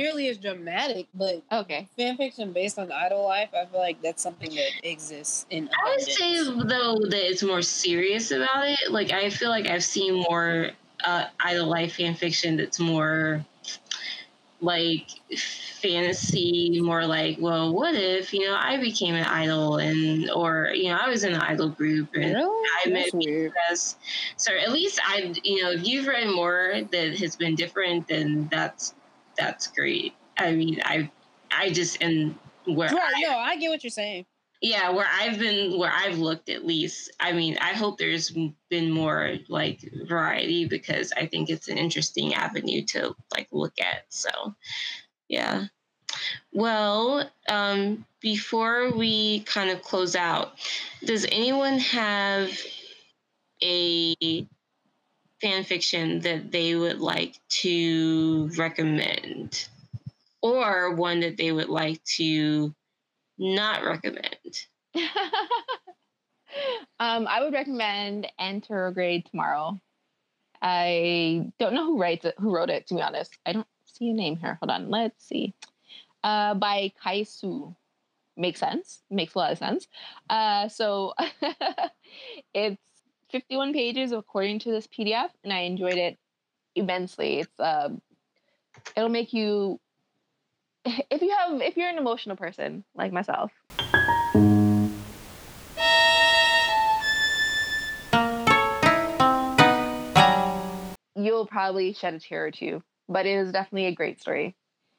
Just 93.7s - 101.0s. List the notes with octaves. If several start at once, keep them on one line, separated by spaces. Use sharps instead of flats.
G7
G#6
A#5
G#2
E5 A#5
A5
A6
A#3
A4 C#5
D#4 E4
C4
B3 D#4 B4
F#3 G3 G#5 A#5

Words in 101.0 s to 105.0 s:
you'll probably shed a tear or two. But it is definitely a great story.